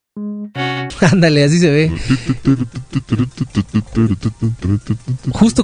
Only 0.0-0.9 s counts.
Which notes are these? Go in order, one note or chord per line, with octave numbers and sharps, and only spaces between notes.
G#3
C3 C#4 F#4